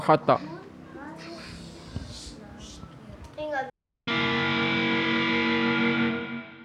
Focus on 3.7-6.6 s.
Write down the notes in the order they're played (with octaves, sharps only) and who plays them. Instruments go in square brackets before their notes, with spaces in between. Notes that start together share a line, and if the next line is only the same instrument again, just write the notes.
[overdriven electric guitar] A#3 E4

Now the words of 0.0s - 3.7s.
khotok? Nggak